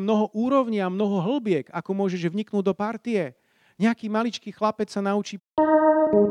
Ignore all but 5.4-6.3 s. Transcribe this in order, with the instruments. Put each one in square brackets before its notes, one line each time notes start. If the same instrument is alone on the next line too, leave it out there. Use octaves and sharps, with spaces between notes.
[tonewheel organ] D#4
G#3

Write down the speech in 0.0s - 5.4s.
mnoho úrovní a mnoho hĺbiek, ako môžeš vniknúť do partie, Nejaký maličký chlapec sa naučí